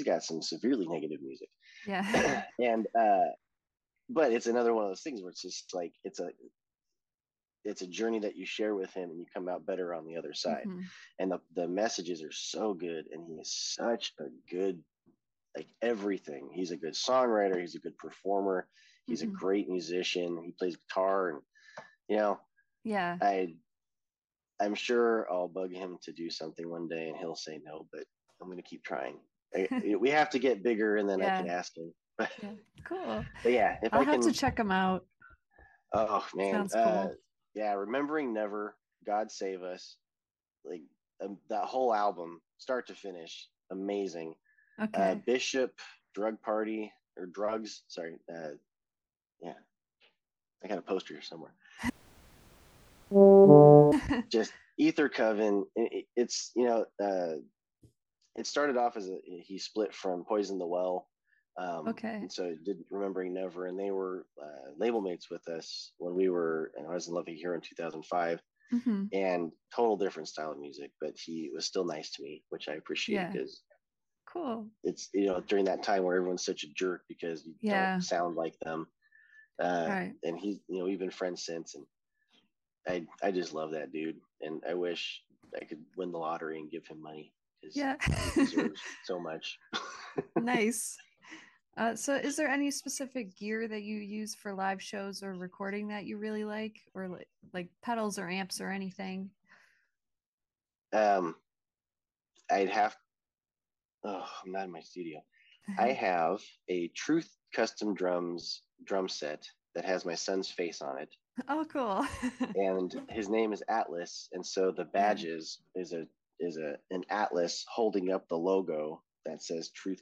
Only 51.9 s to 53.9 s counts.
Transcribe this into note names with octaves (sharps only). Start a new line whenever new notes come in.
G3
D3